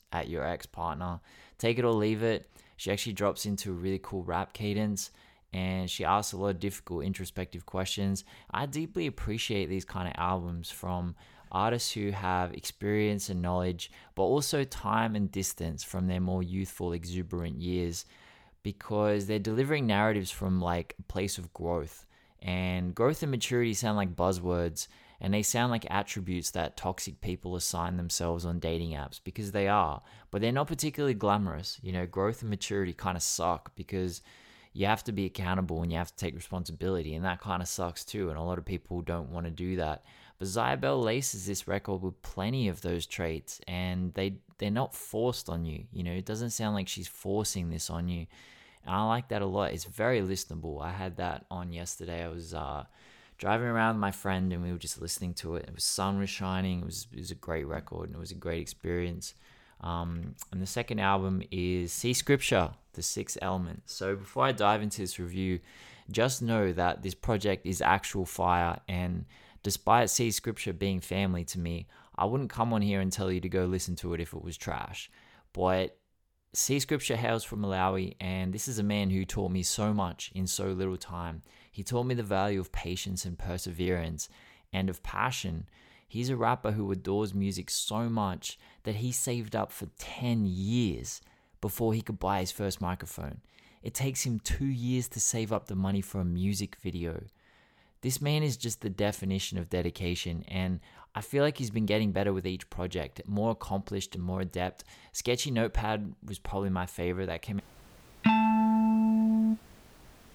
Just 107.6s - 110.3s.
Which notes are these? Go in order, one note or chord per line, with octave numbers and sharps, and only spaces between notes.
A3 A5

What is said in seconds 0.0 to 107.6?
at your ex partner. Take it or leave it. She actually drops into a really cool rap cadence and she asks a lot of difficult introspective questions. I deeply appreciate these kind of albums from artists who have experience and knowledge, but also time and distance from their more youthful, exuberant years because they're delivering narratives from like a place of growth. And growth and maturity sound like buzzwords and they sound like attributes that toxic people assign themselves on dating apps because they are, but they're not particularly glamorous. You know, growth and maturity kind of suck because you have to be accountable and you have to take responsibility, and that kind of sucks too. And a lot of people don't want to do that. But Zyah Belle laces this record with plenty of those traits, and they they're not forced on you. You know, it doesn't sound like she's forcing this on you. And I like that a lot. It's very listenable. I had that on yesterday. I was uh, driving around with my friend and we were just listening to it. Was sun was shining. It was it was a great record and it was a great experience. Um, and the second album is See Scripture, The Sixth Element. So before I dive into this review, just know that this project is actual fire. And despite See Scripture being family to me, I wouldn't come on here and tell you to go listen to it if it was trash. But See Scripture hails from Malawi, and this is a man who taught me so much in so little time. He taught me the value of patience and perseverance and of passion. He's a rapper who adores music so much that he saved up for 10 years before he could buy his first microphone. It takes him two years to save up the money for a music video. This man is just the definition of dedication, and I feel like he's been getting better with each project, more accomplished and more adept. Sketchy Notepad was probably my favorite, that came